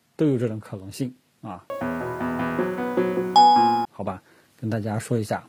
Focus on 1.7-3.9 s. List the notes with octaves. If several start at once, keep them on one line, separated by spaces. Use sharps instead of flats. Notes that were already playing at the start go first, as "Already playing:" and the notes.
Already playing: C#5
E2
B2
E2
E2
F#3
B3
F#3
F#3
B3 G#5
A#2